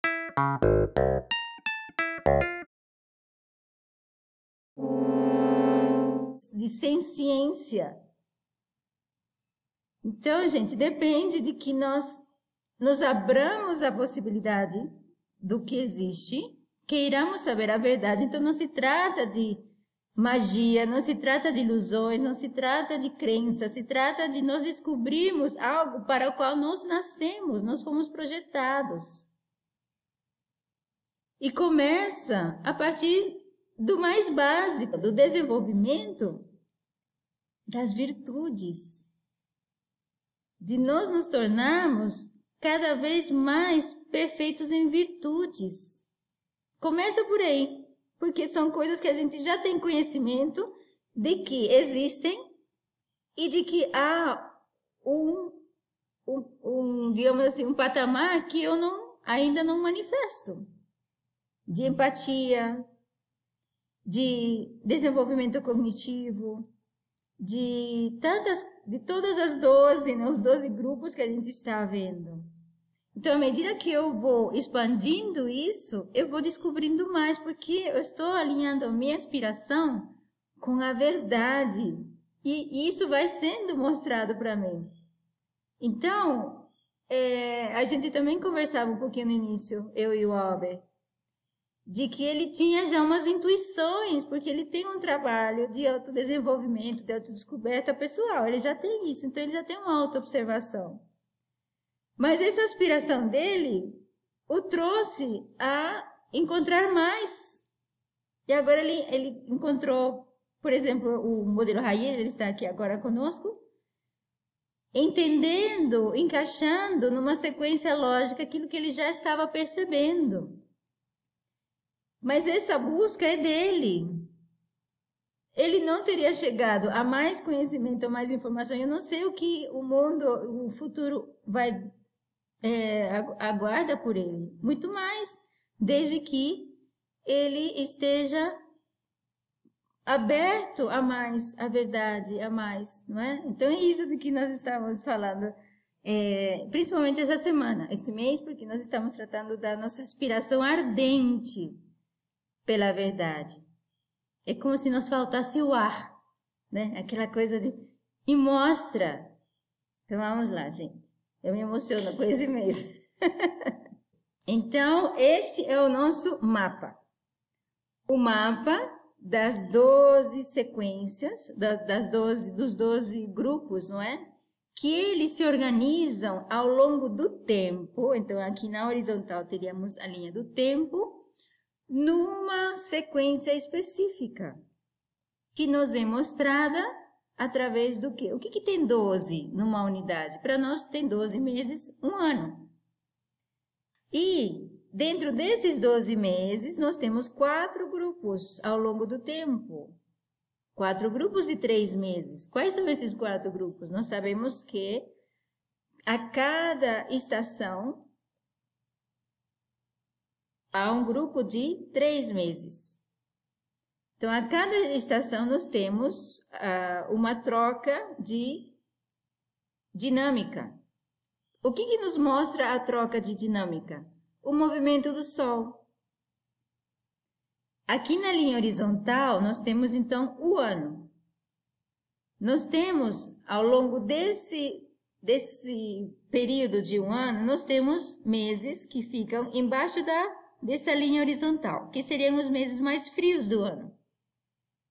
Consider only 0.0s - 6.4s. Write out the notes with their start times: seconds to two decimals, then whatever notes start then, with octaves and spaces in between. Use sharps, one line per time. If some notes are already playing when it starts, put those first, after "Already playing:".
0.04 E4
0.37 C#3
0.62 G#1
0.97 C2
1.31 A#5
1.66 A5
1.99 E4
2.26 C#2
2.41 F4
4.79 C#3 A3 B3 C4